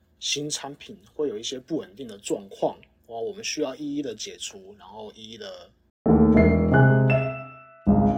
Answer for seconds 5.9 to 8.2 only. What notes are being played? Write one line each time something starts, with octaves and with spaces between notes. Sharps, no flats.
D#2 A3
E1 A#4 E5 C7
C3 G#3 G#5 F#6
E5 E7
G#1 C#2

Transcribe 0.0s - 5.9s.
新产品会有一些不稳定的状况，哇，我们需要一一的解除，然后一一的